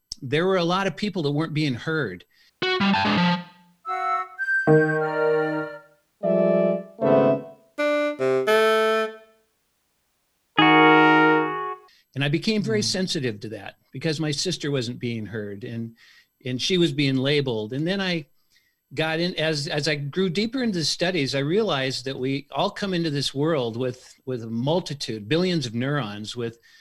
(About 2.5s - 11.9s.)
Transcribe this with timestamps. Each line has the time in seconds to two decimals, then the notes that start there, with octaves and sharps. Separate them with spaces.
2.63 F#4
2.81 G3
2.94 G5 A5
3.05 G#3 D4
3.17 F3
3.85 F#4 F5 E6
4.39 G6
4.67 D#3
5.01 D5 A#5 F6
6.23 F3 G3 G#3 A4 D5 E5
7.00 G#1 C#3 A3 B3 C5 E5
7.79 D4
8.20 C3
8.47 A3
10.59 D#3 F#4 G#4 A#4